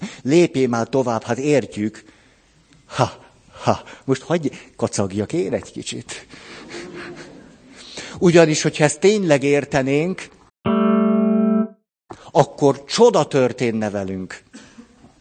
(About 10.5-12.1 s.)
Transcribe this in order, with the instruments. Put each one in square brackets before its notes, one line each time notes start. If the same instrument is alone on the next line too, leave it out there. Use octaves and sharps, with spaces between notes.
[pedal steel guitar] G3 A3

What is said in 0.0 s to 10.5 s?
lépjél már tovább, hát értjük. Ha, ha, most hagyj, kacagjak én egy kicsit. Ugyanis, hogyha ezt tényleg értenénk,